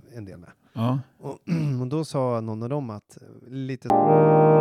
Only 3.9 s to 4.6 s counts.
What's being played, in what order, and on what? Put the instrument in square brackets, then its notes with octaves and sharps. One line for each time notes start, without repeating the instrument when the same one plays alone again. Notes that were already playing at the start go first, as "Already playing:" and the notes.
Already playing: [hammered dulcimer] A#2 G#3 D4 G4
[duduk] D#3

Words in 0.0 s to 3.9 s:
en del med. ja, Och, och då sa någon av dem att, lite